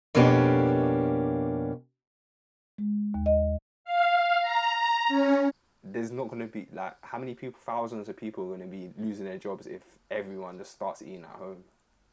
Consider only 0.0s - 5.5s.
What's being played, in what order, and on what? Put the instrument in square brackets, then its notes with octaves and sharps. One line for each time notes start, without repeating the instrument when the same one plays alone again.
[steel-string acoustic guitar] F2 B2 A#3 C#4 D4 G4
[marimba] G#3
D#2
D#5
[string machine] F5
A#5
C#4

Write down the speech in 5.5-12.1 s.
there's not going to be like how many people, thousands of people, are going to be losing their jobs if everyone just starts eating at home.